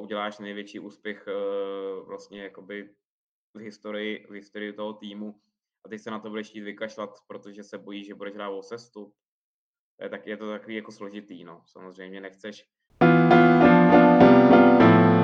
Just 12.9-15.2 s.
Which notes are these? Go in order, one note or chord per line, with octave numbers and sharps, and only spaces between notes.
E3 B3 F4
E3 B3 F4
F3 B3 D4 F4
F3 B3 D4 F4
C3 G3 B3 F4
C3 G3 B3 F4
A2 F3 B3 E4